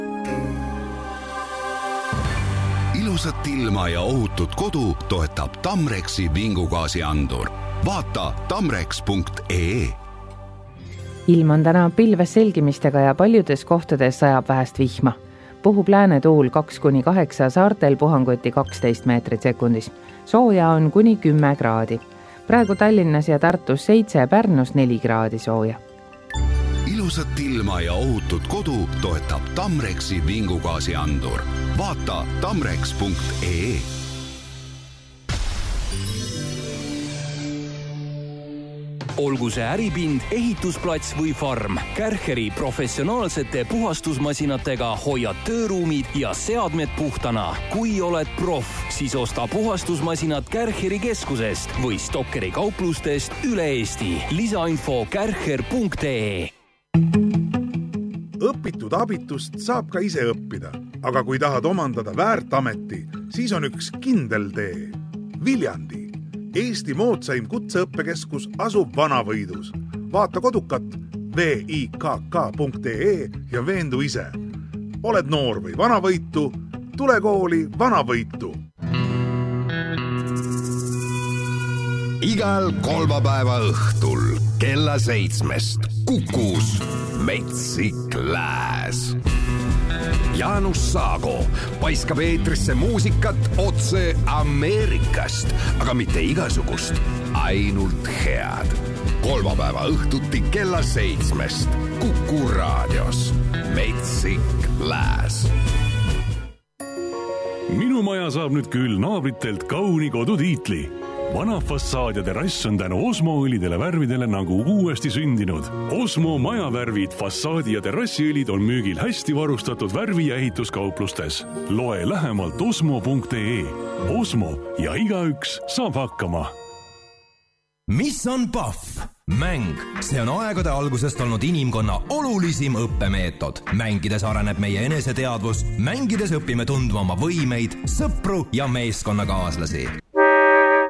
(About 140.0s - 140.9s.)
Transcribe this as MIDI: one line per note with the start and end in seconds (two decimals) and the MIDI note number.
140.14 140.82 63
140.14 140.82 67
140.14 140.82 73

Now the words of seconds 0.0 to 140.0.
ilusat ilma ja ohutut kodu toetab Tamrexi vingugaasiandur. vaata tamrex.ee. ilm on täna pilves selgimistega ja paljudes kohtades sajab vähest vihma. Puhub läänetuul kaks kuni kaheksa, saartel puhanguti kaksteist meetrit sekundis. sooja on kuni kümme kraadi. praegu Tallinnas ja Tartus seitse, Pärnus neli kraadi sooja ilusat ilma ja ohutut kodu toetab Tamrexi vingugaasiandur. vaata tamrex.ee. olgu see äripind, ehitusplats või farm, Kärcheri professionaalsete puhastusmasinatega hoiad tööruumid ja seadmed puhtana. kui oled proff, siis osta puhastusmasinad Kärcheri keskusest või Stokkeri kauplustest üle Eesti. lisainfo kärcher.ee õpitud abitust saab ka ise õppida, aga kui tahad omandada väärt ameti, siis on üks kindel tee. Viljandi, Eesti moodsaim kutseõppekeskus asub Vanavõidus. vaata kodukat vikk.ee ja veendu ise. oled noor või vanavõitu, tule kooli Vanavõitu igal kolmapäeva õhtul kella seitsmest Kukus Metsik Lääs. Jaanus Saago paiskab eetrisse muusikat otse Ameerikast, aga mitte igasugust, ainult head. kolmapäeva õhtuti kella seitsmest Kuku raadios. Metsik Lääs. Minu maja saab nüüd küll naabritelt kauni kodutiitli vana fassaad ja terrass on tänu Osmo õlidele värvidele nagu uuesti sündinud. Osmo majavärvid, fassaadi ja terrassiõlid on müügil hästi varustatud värvi- ja ehituskauplustes. loe lähemalt osmo.ee. Osmo ja igaüks saab hakkama. mis on Pahv? Mäng, see on aegade algusest olnud inimkonna olulisim õppemeetod. mängides areneb meie eneseteadvus, mängides õpime tundma oma võimeid, sõpru ja meeskonnakaaslasi.